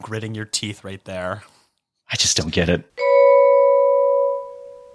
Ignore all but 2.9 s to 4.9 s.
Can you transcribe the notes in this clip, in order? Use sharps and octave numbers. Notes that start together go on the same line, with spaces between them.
B4 C#5 B5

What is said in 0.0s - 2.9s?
gritting your teeth right there. I just don't get it.